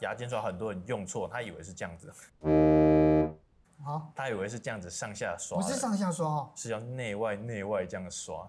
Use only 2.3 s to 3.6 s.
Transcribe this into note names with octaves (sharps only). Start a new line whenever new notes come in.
D#2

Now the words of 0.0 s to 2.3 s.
牙间刷很多人用错，他以为是这样子，